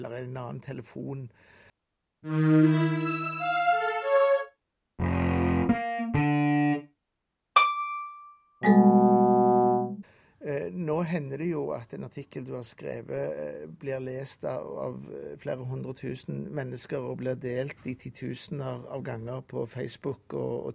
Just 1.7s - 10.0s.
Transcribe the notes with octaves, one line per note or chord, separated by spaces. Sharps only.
D#3
E4
E6
F5
A4
C#5
F1
A#3
D3
D6
B2 G3 G#3 A4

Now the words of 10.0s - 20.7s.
Eh, nå hender det jo at en artikkel du har skrevet, eh, blir lest av eh, flere hundre tusen mennesker og blir delt i titusener av ganger på Facebook og,